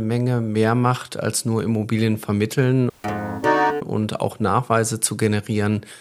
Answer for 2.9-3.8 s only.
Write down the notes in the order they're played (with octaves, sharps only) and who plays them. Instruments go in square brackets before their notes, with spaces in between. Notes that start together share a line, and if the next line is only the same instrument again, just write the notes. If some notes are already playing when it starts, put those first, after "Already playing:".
[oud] F2 G#2
[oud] D3 [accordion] D#4 F#4 D5